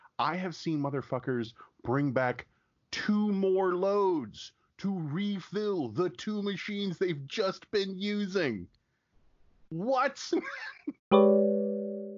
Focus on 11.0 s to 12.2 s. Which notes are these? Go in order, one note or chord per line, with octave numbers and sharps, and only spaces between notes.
G#3 G4 B4 C#5 D5